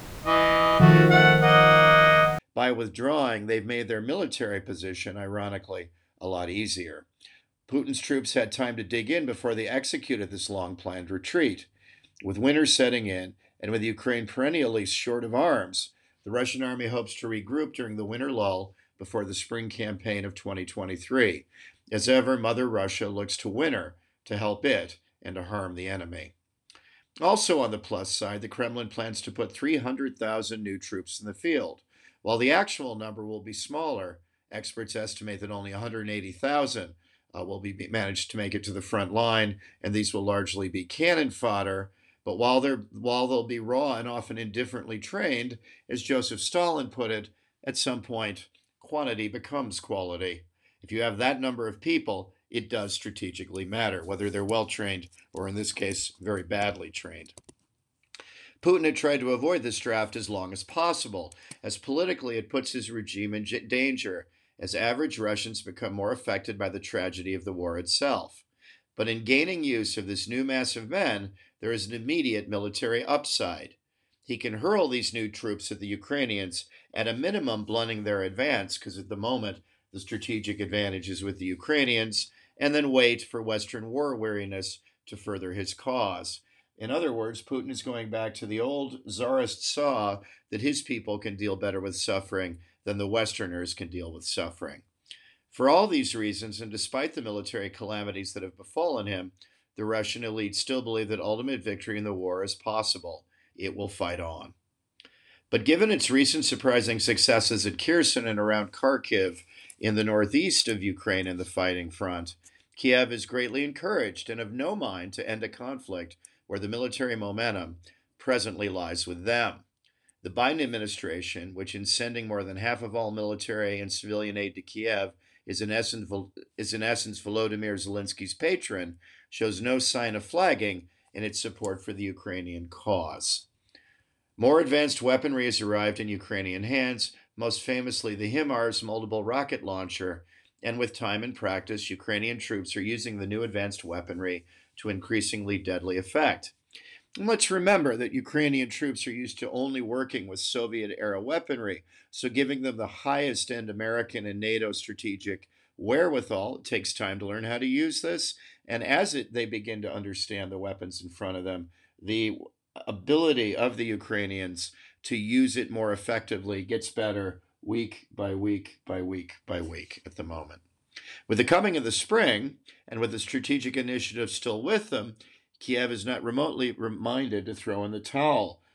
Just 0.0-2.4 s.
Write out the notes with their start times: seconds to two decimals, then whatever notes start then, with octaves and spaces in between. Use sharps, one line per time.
0.25 E3 D#5
0.80 D#3 F3 A3 F#4
1.10 A3 F#5
1.42 A#3 D#5 F#5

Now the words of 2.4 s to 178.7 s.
By withdrawing, they've made their military position, ironically, a lot easier. Putin's troops had time to dig in before they executed this long planned retreat. With winter setting in, and with Ukraine perennially short of arms, the Russian army hopes to regroup during the winter lull before the spring campaign of 2023. As ever, Mother Russia looks to winter to help it and to harm the enemy. Also, on the plus side, the Kremlin plans to put 300,000 new troops in the field. While the actual number will be smaller, experts estimate that only 180,000 uh, will be managed to make it to the front line, and these will largely be cannon fodder. But while they're while they'll be raw and often indifferently trained, as Joseph Stalin put it, at some point, quantity becomes quality. If you have that number of people, it does strategically matter, whether they're well trained or, in this case, very badly trained. Putin had tried to avoid this draft as long as possible, as politically it puts his regime in danger, as average Russians become more affected by the tragedy of the war itself. But in gaining use of this new mass of men, there is an immediate military upside. He can hurl these new troops at the Ukrainians, at a minimum blunting their advance, because at the moment the strategic advantage is with the Ukrainians, and then wait for Western war weariness to further his cause. In other words, Putin is going back to the old czarist saw that his people can deal better with suffering than the Westerners can deal with suffering. For all these reasons, and despite the military calamities that have befallen him, the Russian elite still believe that ultimate victory in the war is possible. It will fight on. But given its recent surprising successes at Kherson and around Kharkiv in the northeast of Ukraine in the fighting front, Kiev is greatly encouraged and of no mind to end a conflict where the military momentum presently lies with them. The Biden administration, which in sending more than half of all military and civilian aid to Kiev is in essence, is in essence Volodymyr Zelensky's patron, shows no sign of flagging in its support for the Ukrainian cause. More advanced weaponry has arrived in Ukrainian hands, most famously the HIMARS multiple rocket launcher, and with time and practice, Ukrainian troops are using the new advanced weaponry to increasingly deadly effect. And let's remember that Ukrainian troops are used to only working with Soviet era weaponry, so giving them the highest end American and NATO strategic wherewithal, it takes time to learn how to use this. And as it, they begin to understand the weapons in front of them, the ability of the Ukrainians to use it more effectively gets better week by week by week by week at the moment. With the coming of the spring, and with the strategic initiative still with them, Kiev is not remotely reminded to throw in the towel.